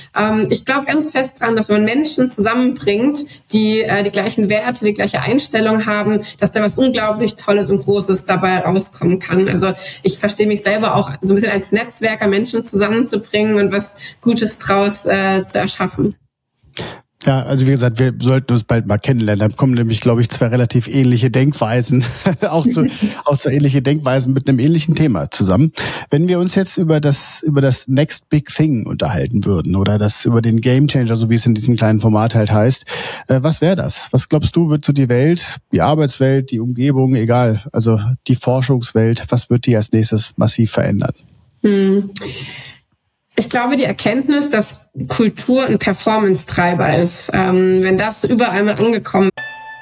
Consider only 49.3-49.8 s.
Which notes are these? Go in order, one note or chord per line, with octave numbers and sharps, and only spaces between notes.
A5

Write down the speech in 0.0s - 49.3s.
ähm, ich glaube ganz fest dran, dass man Menschen zusammenbringt, die äh, die gleichen Werte, die gleiche Einstellung haben, dass da was unglaublich Tolles und Großes dabei rauskommen kann. Also ich verstehe mich selber auch so ein bisschen als Netzwerker, Menschen zusammenzubringen und was Gutes draus äh, zu erschaffen. Ja, also wie gesagt, wir sollten uns bald mal kennenlernen. Da kommen nämlich, glaube ich, zwei relativ ähnliche Denkweisen, auch, zu, auch zwei ähnliche Denkweisen mit einem ähnlichen Thema zusammen. Wenn wir uns jetzt über das, über das Next Big Thing unterhalten würden oder das über den Game Changer, so wie es in diesem kleinen Format halt heißt, äh, was wäre das? Was glaubst du, wird so die Welt, die Arbeitswelt, die Umgebung, egal, also die Forschungswelt, was wird die als nächstes massiv verändern? Hm. Ich glaube, die Erkenntnis, dass Kultur ein Performance-Treiber ist, ähm, wenn das überall mal angekommen